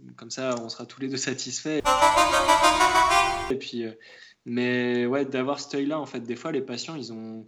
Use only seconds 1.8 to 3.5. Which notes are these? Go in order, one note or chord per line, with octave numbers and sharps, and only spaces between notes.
C4 D4
D4 E4
D#4 F4
C#4 D#4
D4 E4
D#4 F4
E4 F#4
E4 F#4
F4 G4